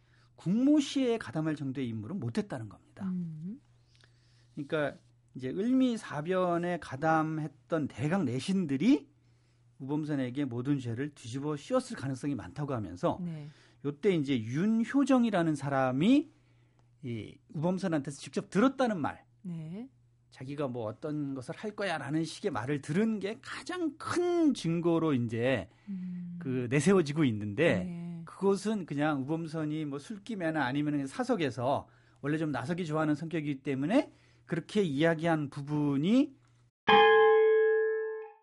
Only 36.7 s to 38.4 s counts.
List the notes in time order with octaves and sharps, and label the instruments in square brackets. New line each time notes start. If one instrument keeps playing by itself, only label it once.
[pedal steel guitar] A4 G#5 C6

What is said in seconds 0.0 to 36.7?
국모시에 가담할 정도의 인물은 못했다는 겁니다. 음. 그러니까 이제 을미사변에 가담했던 대강 내신들이 우범선에게 모든 죄를 뒤집어 씌웠을 가능성이 많다고 하면서 네. 요때 이제 윤효정이라는 사람이 이 우범선한테서 직접 들었다는 말. 네. 자기가 뭐 어떤 것을 할 거야라는 식의 말을 들은 게 가장 큰 증거로 이제 음. 그 내세워지고 있는데 네. 그것은 그냥 우범선이 뭐 술김에나 아니면 사석에서 원래 좀 나서기 좋아하는 성격이기 때문에 그렇게 이야기한 부분이